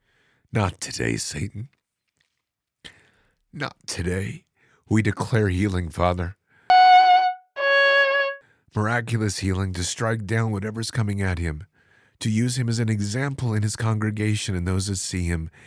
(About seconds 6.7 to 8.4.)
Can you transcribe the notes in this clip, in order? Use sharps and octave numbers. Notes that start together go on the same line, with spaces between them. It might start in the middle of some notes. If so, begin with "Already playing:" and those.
Already playing: F#5
C#5